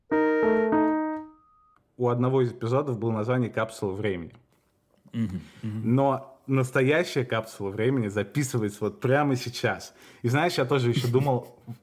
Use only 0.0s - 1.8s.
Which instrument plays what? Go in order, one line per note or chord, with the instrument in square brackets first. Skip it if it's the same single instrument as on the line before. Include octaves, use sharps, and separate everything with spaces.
[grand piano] D#4 [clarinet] A#4
[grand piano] A3
D#4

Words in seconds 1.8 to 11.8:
у одного из эпизодов было название «Капсула времени». Но настоящая капсула времени записывается вот прямо сейчас. И знаешь, я тоже еще думал,